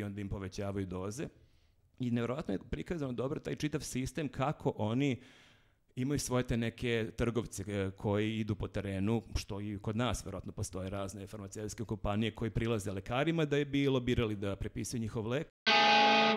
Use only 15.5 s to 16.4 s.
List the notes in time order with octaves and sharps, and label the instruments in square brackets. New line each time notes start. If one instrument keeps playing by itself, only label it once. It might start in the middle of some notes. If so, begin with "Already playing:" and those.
[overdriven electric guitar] A3 G#4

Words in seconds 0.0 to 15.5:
onda im povećavaju doze. I nevjerojatno je prikazano dobro taj čitav sistem kako oni imaju svoje te neke trgovce e, koji idu po terenu, što i kod nas verovatno postoje razne farmaceutske kompanije koji prilaze lekarima da je bilo birali da prepisuju njihov lek